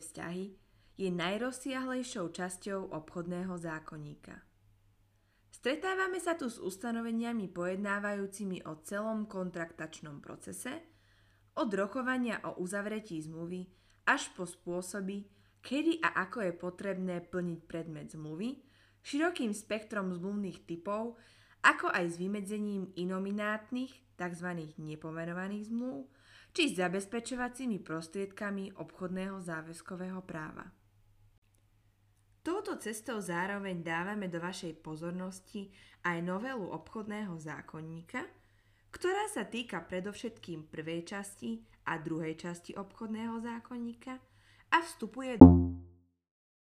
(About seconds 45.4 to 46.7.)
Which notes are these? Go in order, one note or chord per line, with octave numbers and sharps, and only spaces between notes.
F2